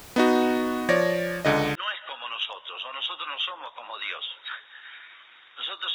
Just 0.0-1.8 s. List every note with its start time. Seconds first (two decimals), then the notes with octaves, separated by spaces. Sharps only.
0.16 B3 D#4 F#4
0.89 F3 C#5 D5 A#6
1.45 C#2 D3 D#5